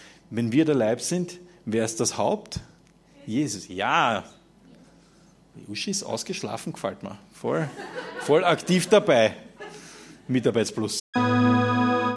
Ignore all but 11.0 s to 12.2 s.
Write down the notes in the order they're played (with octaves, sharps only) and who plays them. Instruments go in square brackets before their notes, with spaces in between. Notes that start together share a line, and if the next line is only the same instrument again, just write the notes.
[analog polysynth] A2 B3 D#6 G#6